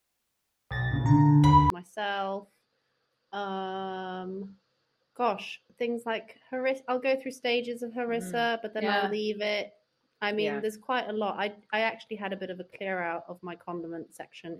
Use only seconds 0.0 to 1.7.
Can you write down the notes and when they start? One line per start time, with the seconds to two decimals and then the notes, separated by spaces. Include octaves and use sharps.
0.71 B1 A6 A#6
0.91 A#2 C#3
1.06 D3 A#5
1.44 D#2 B5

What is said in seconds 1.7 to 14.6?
myself. Um, gosh, things like harissa. I'll go through stages of harissa, but then Yeah. I'll leave it. I mean, Yeah. there's quite a lot. I I actually had a bit of a clear out of my condiment section